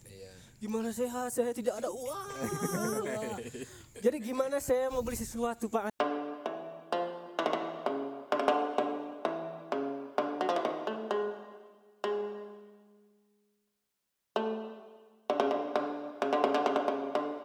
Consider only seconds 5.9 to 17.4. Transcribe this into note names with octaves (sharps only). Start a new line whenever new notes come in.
D3
E3
F3
E3
D#3
E3
C#3
D3
C#3
D3
D3
E3
C#3
D3
F#3
F3
E3
D#3
A3
G#3
G#3
A3
D3
C#3
D3
D3
C#3
D3
C#3
D3
C#3
D3
C#3
D3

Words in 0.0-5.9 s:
Iya. Gimana sehat? Saya tidak ada uang. Jadi gimana saya mau beli sesuatu pak?